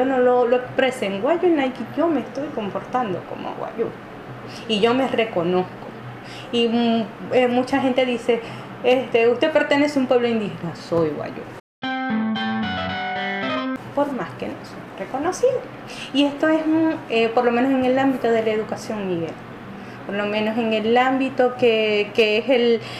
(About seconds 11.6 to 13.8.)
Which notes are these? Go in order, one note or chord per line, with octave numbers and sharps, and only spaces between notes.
C4 G5
A3
A3 G5
F#2 F#5
E5
G3 F#5
G3
C4 E5
D#5
C5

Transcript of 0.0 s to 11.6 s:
no lo, lo exprese en guayo y Nike, yo me estoy comportando como guayú y yo me reconozco. Y mm, eh, mucha gente dice, este, usted pertenece a un pueblo indígena, soy guayú,